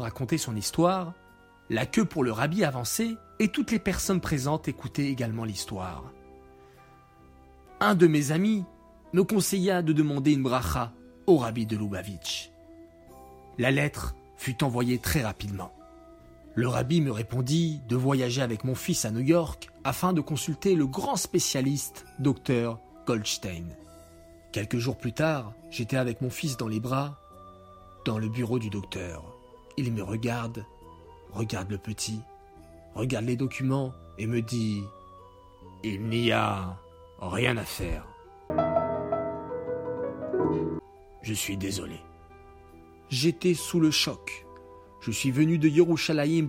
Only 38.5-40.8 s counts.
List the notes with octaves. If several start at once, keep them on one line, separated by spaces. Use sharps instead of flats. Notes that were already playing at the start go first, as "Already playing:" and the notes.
Already playing: E2 D#3 D#5
E5
E5
D#5
E5
B4
B4
B4
B4
C#5
D#5
F#4
E2 D#3 E4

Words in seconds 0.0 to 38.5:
racontait son histoire, la queue pour le rabbi avançait et toutes les personnes présentes écoutaient également l'histoire. Un de mes amis me conseilla de demander une bracha au rabbi de Lubavitch. La lettre fut envoyée très rapidement. Le rabbi me répondit de voyager avec mon fils à New York afin de consulter le grand spécialiste, docteur Goldstein. Quelques jours plus tard, j'étais avec mon fils dans les bras, dans le bureau du docteur. Il me regarde regarde le petit, regarde les documents et me dit Il n'y a rien à faire.